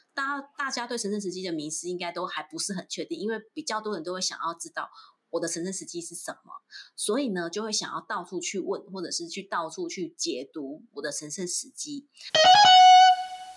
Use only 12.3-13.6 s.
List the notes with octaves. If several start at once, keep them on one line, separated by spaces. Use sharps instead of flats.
D#5
F#5
G#5
F#5